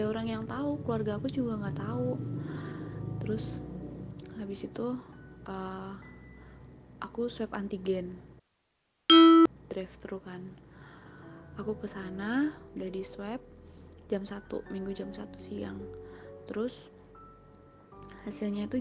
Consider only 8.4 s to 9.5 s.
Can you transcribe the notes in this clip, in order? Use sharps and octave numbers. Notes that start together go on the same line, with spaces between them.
E4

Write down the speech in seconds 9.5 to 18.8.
drive thru kan aku ke sana udah di swab jam 1 minggu jam 1 siang. Terus hasilnya itu